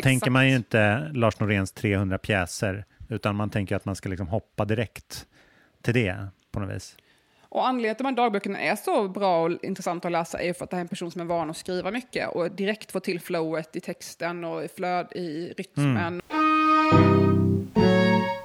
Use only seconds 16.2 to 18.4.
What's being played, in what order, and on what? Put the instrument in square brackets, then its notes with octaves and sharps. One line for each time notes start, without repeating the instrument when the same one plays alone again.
[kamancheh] D#4 D#5
[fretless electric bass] G2 C3 E3
[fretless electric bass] A2 F#3 A3 [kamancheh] C#5 A#5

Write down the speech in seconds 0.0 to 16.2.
tänker man ju inte Lars Noréns 300 pjäser, utan man tänker att man ska liksom hoppa direkt till det på något vis. Och anledningen till att de här dagböckerna är så bra och intressanta att läsa är för att det här är en person som är van att skriva mycket och direkt få till flowet i texten och i flöd i rytmen.